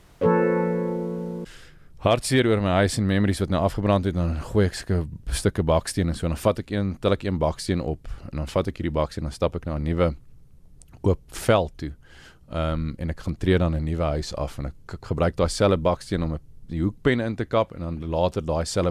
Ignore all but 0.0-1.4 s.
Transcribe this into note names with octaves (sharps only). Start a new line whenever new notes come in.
F3 A#3 A4 B4 C#5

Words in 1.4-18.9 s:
hartseer oor my huis en memories wat nou afgebrand het dan gooi ek sulke stukke baksteen en so en dan vat ek een tel ek een baksteen op en dan vat ek hierdie baksteen en dan stap ek na 'n nuwe oop veld toe. Ehm um, en ek gaan tree dan 'n nuwe huis af en ek, ek gebruik daai selfe baksteen om 'n die hoekpen in te kap en dan later daai selfe